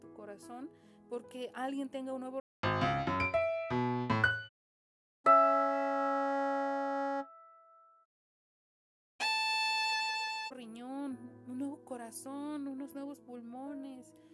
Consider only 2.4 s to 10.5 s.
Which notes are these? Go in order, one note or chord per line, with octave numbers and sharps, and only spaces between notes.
G#1
C#2
F#2
D7
E5
B2
A2
F#6
C#4 E5
A5